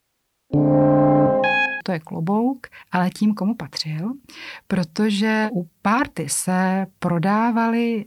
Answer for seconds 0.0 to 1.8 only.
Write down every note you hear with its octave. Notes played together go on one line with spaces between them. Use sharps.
D3 G#3 A3 C4
G#5